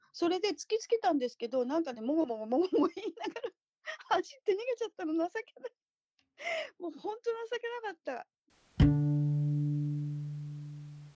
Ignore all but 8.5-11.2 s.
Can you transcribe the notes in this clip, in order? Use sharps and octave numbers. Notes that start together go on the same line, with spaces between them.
D3 D4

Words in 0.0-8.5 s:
それで突きつけたんですけど、なんかね、もごもごもごもご言いながら走って逃げちゃったの情けない。もう本当情けなかった、